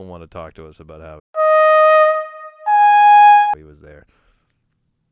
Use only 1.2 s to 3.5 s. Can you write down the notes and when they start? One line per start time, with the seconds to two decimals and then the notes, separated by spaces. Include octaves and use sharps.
1.37 D#5
2.69 G#5